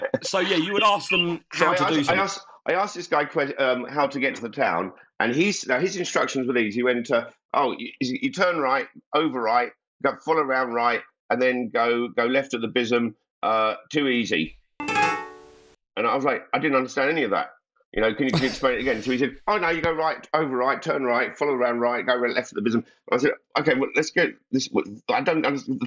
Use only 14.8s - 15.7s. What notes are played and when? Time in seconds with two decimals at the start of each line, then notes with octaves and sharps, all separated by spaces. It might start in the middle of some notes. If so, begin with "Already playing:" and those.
Already playing: D4
14.88 A4
14.95 G#4
15.02 F#4 A4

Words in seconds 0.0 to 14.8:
so yeah, you would ask them So how I to asked, do I something. asked, I asked this guy um, how to get to the town, and he's now his instructions were these. He went, uh, "Oh, you, you turn right, over right, go follow around right, and then go go left at the Bism. Uh, too easy."